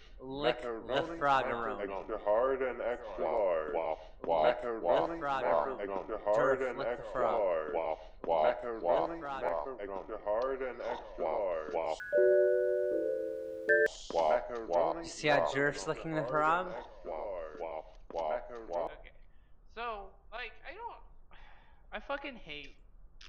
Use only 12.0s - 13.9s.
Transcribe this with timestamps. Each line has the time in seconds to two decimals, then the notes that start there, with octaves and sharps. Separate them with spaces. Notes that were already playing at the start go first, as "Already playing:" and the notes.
Already playing: F#6 G#6
12.13 F#4 B4 D5
12.91 E4 A4 C5
13.68 F4 A4 D5 G6 A6